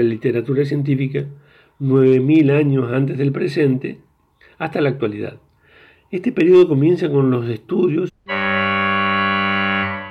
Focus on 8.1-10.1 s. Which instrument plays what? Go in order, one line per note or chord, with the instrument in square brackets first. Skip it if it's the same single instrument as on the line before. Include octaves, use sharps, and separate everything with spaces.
[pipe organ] G2 C#5 B5